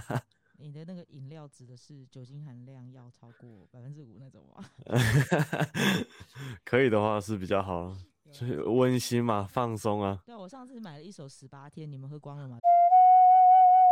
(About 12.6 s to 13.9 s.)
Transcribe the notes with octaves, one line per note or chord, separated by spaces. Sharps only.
F5
F#5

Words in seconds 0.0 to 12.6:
你的那个饮料指的是酒精含量要超过百分之五那种吗？可以的话是比较好，就是温馨嘛，放松啊。对啊，我上次买了一手十八天，你们喝光了嘛？